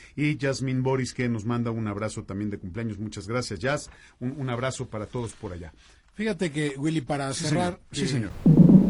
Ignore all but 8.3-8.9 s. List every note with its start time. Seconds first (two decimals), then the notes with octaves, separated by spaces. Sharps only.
8.46 D#3
8.57 F3
8.69 F#3